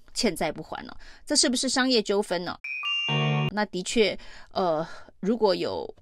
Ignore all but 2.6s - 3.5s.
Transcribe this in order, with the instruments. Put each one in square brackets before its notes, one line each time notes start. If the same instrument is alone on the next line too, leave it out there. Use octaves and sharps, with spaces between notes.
[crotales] D7 D#7
D6 F7
[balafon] D3 [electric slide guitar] A3 F#4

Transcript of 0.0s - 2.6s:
欠债不还了，这是不是商业纠纷呢？